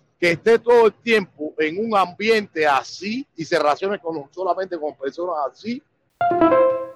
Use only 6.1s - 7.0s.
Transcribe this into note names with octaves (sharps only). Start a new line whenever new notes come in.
F5
F4
E4
C5